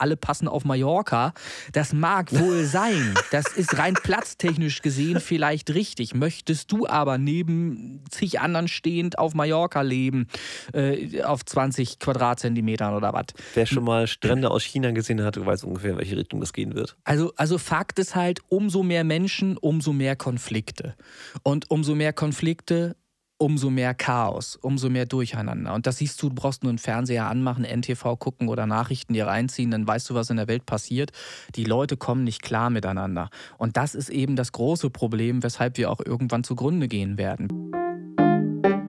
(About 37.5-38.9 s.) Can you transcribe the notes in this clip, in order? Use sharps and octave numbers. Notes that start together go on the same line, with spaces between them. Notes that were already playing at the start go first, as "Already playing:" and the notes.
Already playing: F3 D#4 G4
F4
D#3 G#3 D4 F4 G#4
G3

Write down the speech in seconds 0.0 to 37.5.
alle passen auf Mallorca. Das mag wohl sein. Das ist rein platztechnisch gesehen vielleicht richtig. Möchtest du aber neben zig anderen stehend auf Mallorca leben, äh, auf 20 Quadratzentimetern oder was? Wer schon mal Strände aus China gesehen gesehen hat, weiß ungefähr, in welche Richtung das gehen wird. Also, also Fakt ist halt, umso mehr Menschen, umso mehr Konflikte. Und umso mehr Konflikte, umso mehr Chaos, umso mehr Durcheinander. Und das siehst du, du brauchst nur einen Fernseher anmachen, NTV gucken oder Nachrichten dir reinziehen, dann weißt du, was in der Welt passiert. Die Leute kommen nicht klar miteinander. Und das ist eben das große Problem, weshalb wir auch irgendwann zugrunde gehen werden.